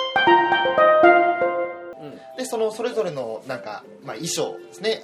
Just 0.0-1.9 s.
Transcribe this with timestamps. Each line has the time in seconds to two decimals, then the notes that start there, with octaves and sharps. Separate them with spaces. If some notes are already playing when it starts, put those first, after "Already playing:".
Already playing: C5 C6
0.16 G5
0.27 F4 A#5
0.52 G5
0.65 C5
0.78 D#5
1.03 F4 F5
1.41 C5